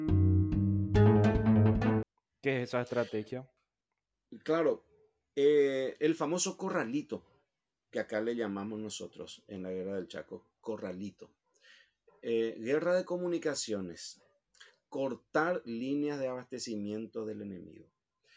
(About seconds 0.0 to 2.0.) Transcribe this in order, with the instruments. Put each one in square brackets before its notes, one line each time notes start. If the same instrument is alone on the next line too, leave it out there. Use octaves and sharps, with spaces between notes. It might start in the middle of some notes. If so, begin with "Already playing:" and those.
Already playing: [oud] D#3
[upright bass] F#2
G2
[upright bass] G#2 [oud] G#3
[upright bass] A2
G#2
[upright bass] A2 [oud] A3
[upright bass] G#2
A2
G#2
A2
G#2
[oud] B3
[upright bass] A2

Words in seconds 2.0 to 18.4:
qué es esa estrategia. Claro, eh, el famoso corralito, que acá le llamamos nosotros en la guerra del Chaco, corralito. Eh, guerra de comunicaciones, cortar líneas de abastecimiento del enemigo.